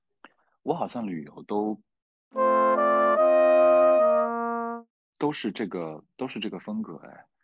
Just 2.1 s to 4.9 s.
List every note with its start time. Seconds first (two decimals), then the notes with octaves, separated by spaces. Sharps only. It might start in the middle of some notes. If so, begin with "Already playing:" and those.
2.34 A3 C4 F4 C5
2.75 D5
3.15 C4 F4 D#5
3.97 A#3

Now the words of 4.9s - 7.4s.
都是这个都是这个风格哎，